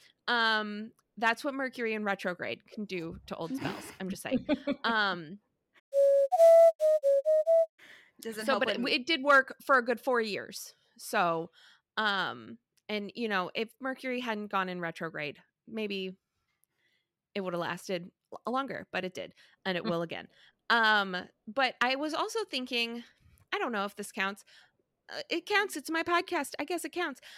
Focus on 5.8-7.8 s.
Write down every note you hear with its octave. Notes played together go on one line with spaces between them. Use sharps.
C#5
F#5
E5
D#5
C#5
D#5
E5